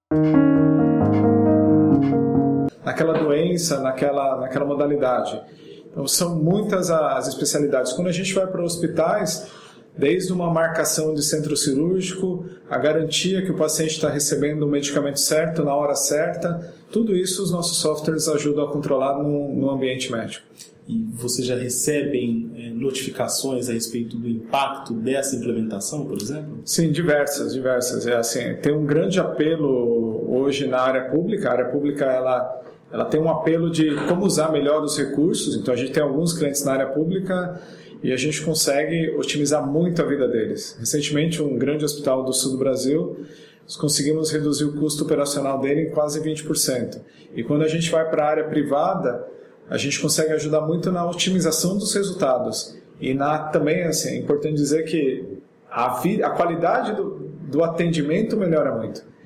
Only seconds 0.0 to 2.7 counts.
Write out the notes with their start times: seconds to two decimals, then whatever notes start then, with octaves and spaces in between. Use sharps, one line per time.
0.11 D#3
0.34 C#4
0.56 D#3
0.79 A#3
1.00 G#2
1.23 A#3
1.46 D#4
1.68 D#3
1.90 C#3
2.12 A#3
2.35 C#3